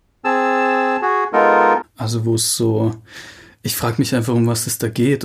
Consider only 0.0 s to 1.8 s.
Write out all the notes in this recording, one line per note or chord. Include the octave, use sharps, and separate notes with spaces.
C4 G#4 A5 E6
F#4 G#4
G#3 B3 D#4 F4 A4 A#4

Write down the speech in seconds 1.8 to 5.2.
Also wo es so, ich frage mich einfach, um was es da geht.